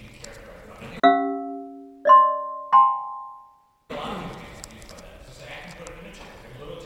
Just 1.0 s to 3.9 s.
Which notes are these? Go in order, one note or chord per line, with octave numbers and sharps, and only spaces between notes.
C#4 G4 F5 E6
D5 D#5 C6
G5 G#5 A#5 C6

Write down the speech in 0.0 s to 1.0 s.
need to be careful about it. I think